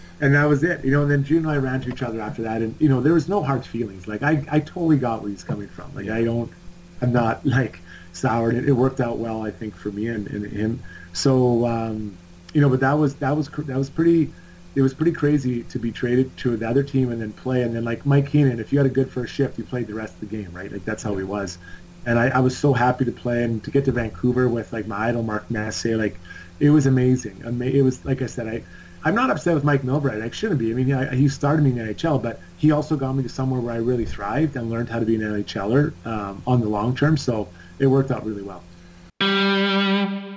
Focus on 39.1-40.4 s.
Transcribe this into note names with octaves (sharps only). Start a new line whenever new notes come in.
G3